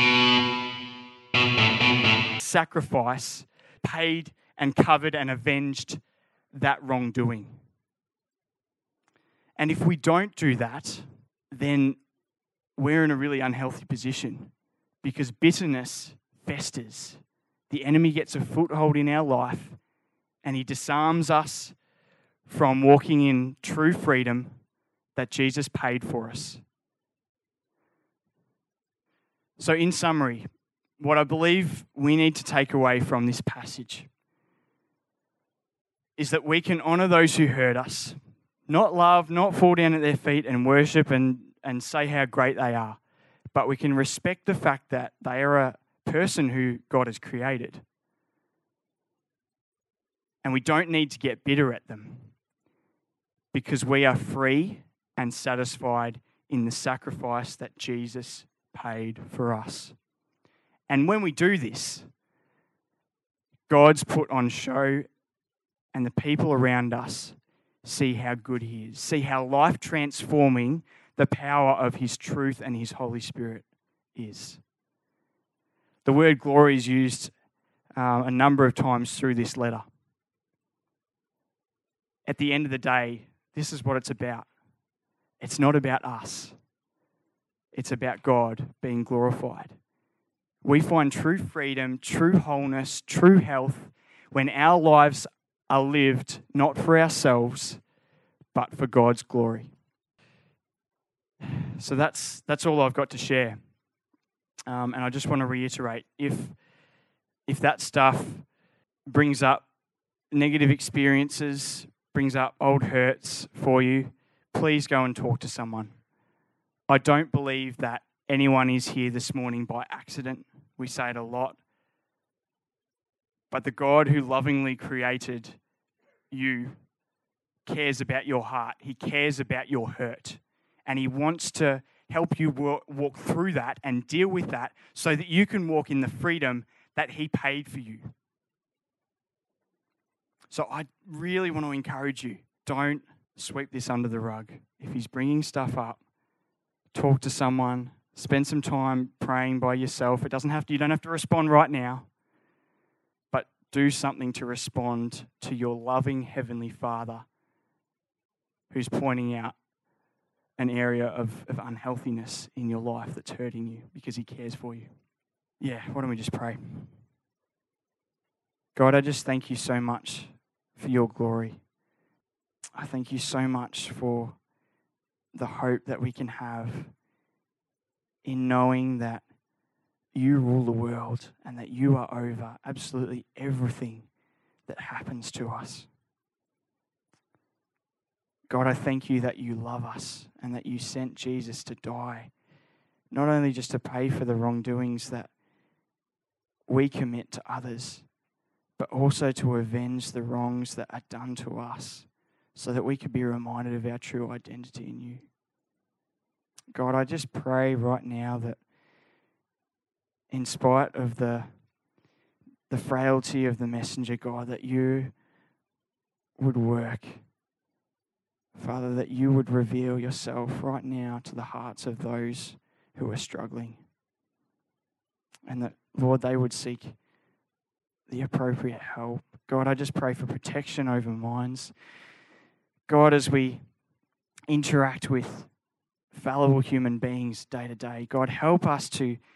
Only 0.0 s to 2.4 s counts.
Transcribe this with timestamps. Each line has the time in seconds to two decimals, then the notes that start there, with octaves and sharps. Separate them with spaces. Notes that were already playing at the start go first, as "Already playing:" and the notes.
Already playing: B2
1.35 B2
1.58 A2
1.81 B2
2.05 A2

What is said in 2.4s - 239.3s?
sacrifice paid and covered and avenged that wrongdoing. And if we don't do that, then we're in a really unhealthy position because bitterness festers. The enemy gets a foothold in our life and he disarms us from walking in true freedom that Jesus paid for us. So, in summary, what I believe we need to take away from this passage is that we can honor those who hurt us, not love, not fall down at their feet and worship and, and say how great they are, but we can respect the fact that they are a person who God has created. And we don't need to get bitter at them because we are free and satisfied in the sacrifice that Jesus paid for us. And when we do this, God's put on show, and the people around us see how good He is, see how life transforming the power of His truth and His Holy Spirit is. The word glory is used uh, a number of times through this letter. At the end of the day, this is what it's about. It's not about us, it's about God being glorified. We find true freedom, true wholeness, true health when our lives are lived not for ourselves, but for God's glory. So that's, that's all I've got to share. Um, and I just want to reiterate if, if that stuff brings up negative experiences, brings up old hurts for you, please go and talk to someone. I don't believe that anyone is here this morning by accident. We say it a lot. But the God who lovingly created you cares about your heart, He cares about your hurt, and He wants to help you walk through that and deal with that so that you can walk in the freedom that He paid for you. So I really want to encourage you don't sweep this under the rug. If He's bringing stuff up, talk to someone, spend some time praying by yourself. It doesn't have to, you don't have to respond right now, but do something to respond to your loving Heavenly Father who's pointing out an area of, of unhealthiness in your life that's hurting you because He cares for you. Yeah, why don't we just pray? God, I just thank you so much for your glory. I thank you so much for the hope that we can have in knowing that you rule the world and that you are over absolutely everything that happens to us. God, I thank you that you love us and that you sent Jesus to die, not only just to pay for the wrongdoings that we commit to others, but also to avenge the wrongs that are done to us so that we could be reminded of our true identity in you. God, I just pray right now that in spite of the the frailty of the messenger, God, that you would work. Father, that you would reveal yourself right now to the hearts of those who are struggling. And that, Lord, they would seek the appropriate help. God, I just pray for protection over minds. God, as we interact with fallible human beings day to day. God, help us to